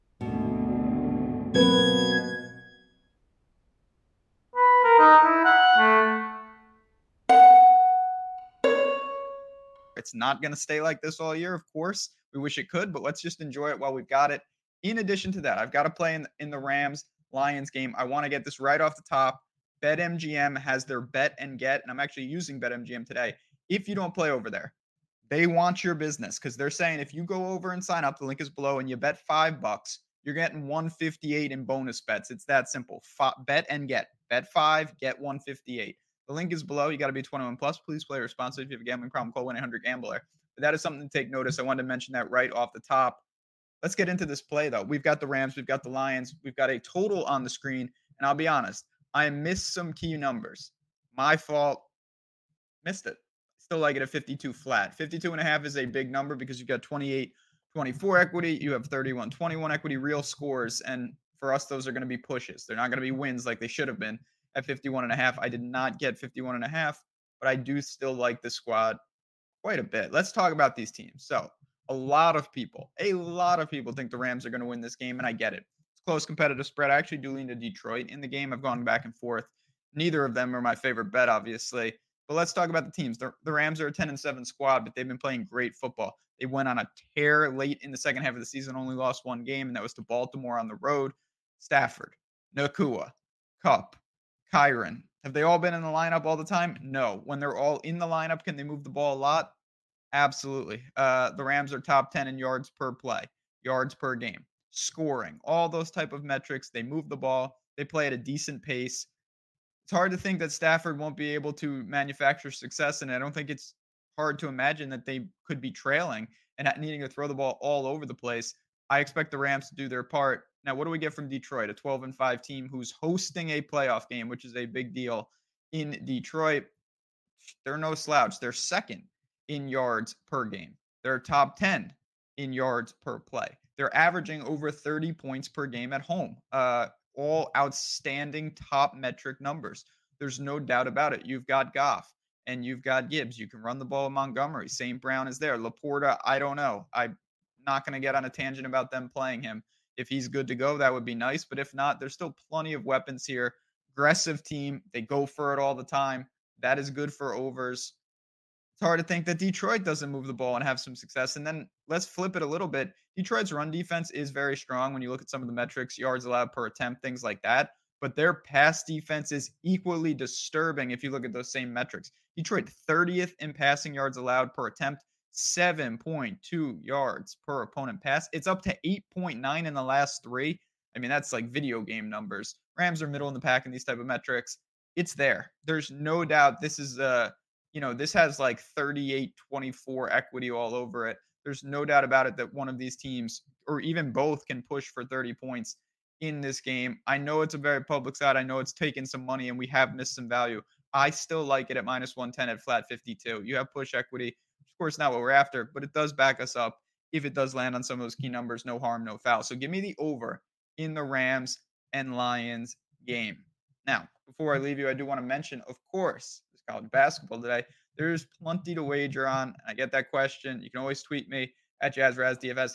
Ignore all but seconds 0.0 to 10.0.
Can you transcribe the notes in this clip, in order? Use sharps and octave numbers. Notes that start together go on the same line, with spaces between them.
G#1 D2 B2
B2 F#3 A#3 C4 B4 G#6
B4
A#4
D#4
E4
F#5
A3
F#5
C#5